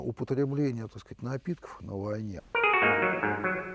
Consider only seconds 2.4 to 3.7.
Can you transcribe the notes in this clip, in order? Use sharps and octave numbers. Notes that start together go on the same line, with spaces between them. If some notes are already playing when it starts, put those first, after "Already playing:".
A#4
G#4
F#4
G#2 A#3 D#4
F#3
G#2
F#3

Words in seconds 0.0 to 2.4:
употребление, так сказать, напитков на войне,